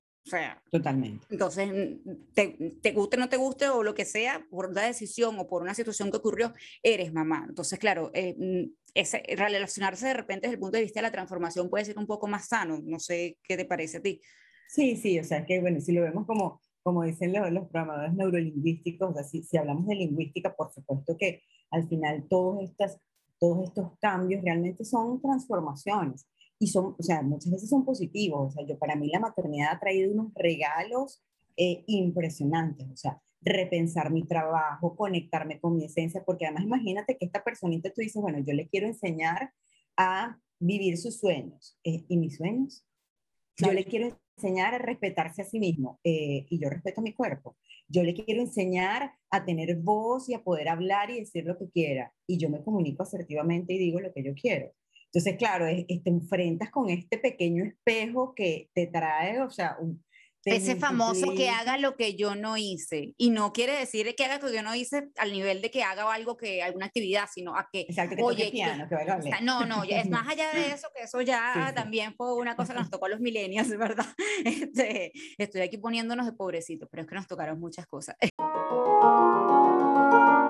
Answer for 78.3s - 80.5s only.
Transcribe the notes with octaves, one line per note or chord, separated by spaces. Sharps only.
D#4
C#5
B3
G#4
A#3
F4
G3
C#4
F#4
C#4
C#4
A#4
D4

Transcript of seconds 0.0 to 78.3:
O sea, totalmente. Entonces, te, te guste o no te guste o lo que sea, por una decisión o por una situación que ocurrió, eres mamá. Entonces, claro, eh, mm, ese, relacionarse de repente desde el punto de vista de la transformación puede ser un poco más sano. No sé qué te parece a ti. Sí, sí, o sea, que bueno, si lo vemos como, como dicen los, los programadores neurolingüísticos, o sea, si, si hablamos de lingüística, por supuesto que al final todos, estas, todos estos cambios realmente son transformaciones y son, o sea, muchas veces son positivos. O sea, yo para mí la maternidad ha traído unos regalos eh, impresionantes, o sea, repensar mi trabajo, conectarme con mi esencia, porque además imagínate que esta personita tú dices, bueno, yo le quiero enseñar a vivir sus sueños. Eh, ¿Y mis sueños? Yo le quiero enseñar a respetarse a sí mismo eh, y yo respeto mi cuerpo. Yo le quiero enseñar a tener voz y a poder hablar y decir lo que quiera. Y yo me comunico asertivamente y digo lo que yo quiero. Entonces, claro, es, te enfrentas con este pequeño espejo que te trae, o sea, un, ese famoso que haga lo que yo no hice. Y no quiere decir que haga lo que yo no hice al nivel de que haga algo que, alguna actividad, sino a que, Exacto, que oye, piano, que, que no, no, es más allá de eso, que eso ya también fue una cosa que nos tocó a los millennials, ¿verdad? Este, estoy aquí poniéndonos de pobrecitos, pero es que nos tocaron muchas cosas.